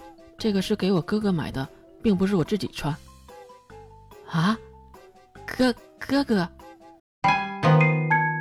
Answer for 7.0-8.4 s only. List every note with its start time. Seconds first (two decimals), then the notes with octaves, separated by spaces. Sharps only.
7.24 G3 G5 G#5 B5 C7
7.63 D#3 F3 B3
7.81 C7 D#7
8.10 A5 G#6 C#7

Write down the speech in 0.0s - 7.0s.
这个是给我哥哥买的，并不是我自己穿。啊，哥哥哥，